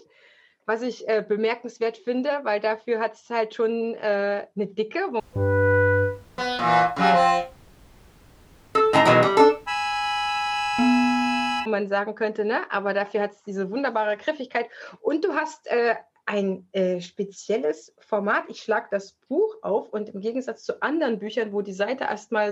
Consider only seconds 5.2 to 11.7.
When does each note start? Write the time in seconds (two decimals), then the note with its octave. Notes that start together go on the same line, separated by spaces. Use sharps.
5.35 G2 B4
6.38 B3
6.59 A#2 E3
6.96 C#3 F#3 G3
7.11 F3 C4
8.75 A4
8.93 A2 D#3 A5 A#5
9.05 B2 D#3 E3 F#3 G#3
9.23 G3
9.37 D4 A4
9.67 G#5 B5 E6
10.78 B3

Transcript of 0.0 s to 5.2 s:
was ich äh, bemerkenswert finde, weil dafür hat es halt schon äh, eine Dicke, wo